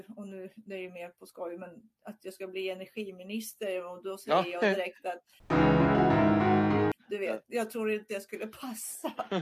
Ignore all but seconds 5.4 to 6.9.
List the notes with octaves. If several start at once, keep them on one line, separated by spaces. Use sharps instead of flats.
C#2 C#3 E3 D#4
C#2 C#3 E3 E4
F#4
G#2 D#3 E4
G#2 D#3 F#4
D#3 G#4